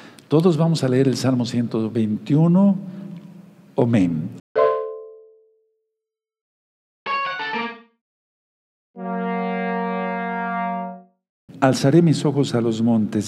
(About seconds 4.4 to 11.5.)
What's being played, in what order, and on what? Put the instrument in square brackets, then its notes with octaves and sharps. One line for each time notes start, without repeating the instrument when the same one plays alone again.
[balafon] A4 C5 D5 E5 C6
[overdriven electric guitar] C#5
F#5
A4
A#3
[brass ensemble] F#3 A#3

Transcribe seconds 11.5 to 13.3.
Alzaré mis ojos a los montes.